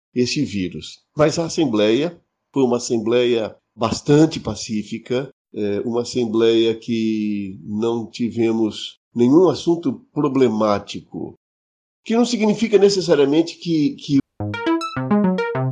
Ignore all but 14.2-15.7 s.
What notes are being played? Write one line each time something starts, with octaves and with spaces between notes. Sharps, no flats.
G#2
A#4
E4
E6
C3
G#3
F#3
A#4
C3